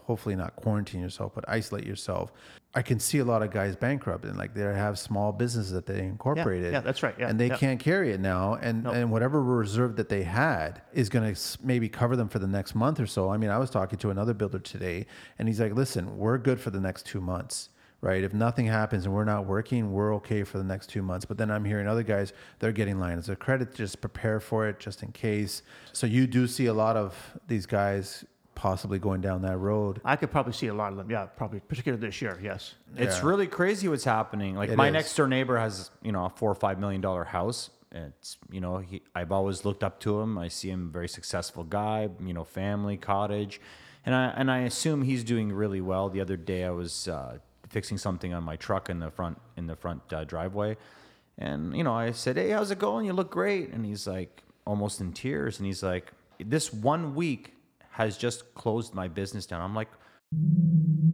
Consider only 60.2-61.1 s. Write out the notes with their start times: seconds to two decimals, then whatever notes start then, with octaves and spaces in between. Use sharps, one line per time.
60.32 D#3
60.43 F#3
60.53 E3
60.65 E3
60.76 D#3
60.97 E3